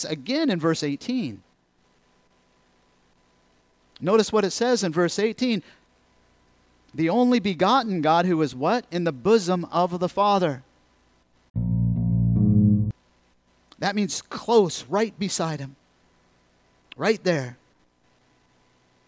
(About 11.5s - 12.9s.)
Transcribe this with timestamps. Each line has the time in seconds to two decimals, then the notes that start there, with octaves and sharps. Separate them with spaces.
11.56 A#1
11.96 A#1
12.36 G#2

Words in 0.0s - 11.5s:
again in verse 18. Notice what it says in verse 18 the only begotten God who is what? In the bosom of the Father.